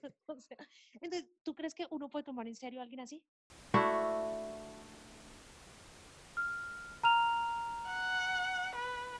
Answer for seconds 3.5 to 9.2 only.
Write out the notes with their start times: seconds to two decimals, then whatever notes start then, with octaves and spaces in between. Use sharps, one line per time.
3.74 A3 D4 E4 F#4
6.37 F6
7.03 A#5 F6 F7
7.87 F#5
8.75 B4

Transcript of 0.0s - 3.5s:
O sea, entonces, ¿tú crees que uno puede tomar en serio a alguien así?